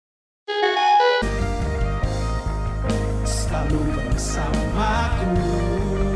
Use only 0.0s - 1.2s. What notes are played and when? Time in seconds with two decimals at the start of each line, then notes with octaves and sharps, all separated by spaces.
0.48 G#4
0.62 F#4
0.76 G#5
0.99 B4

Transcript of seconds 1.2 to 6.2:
Selalu bersamaku.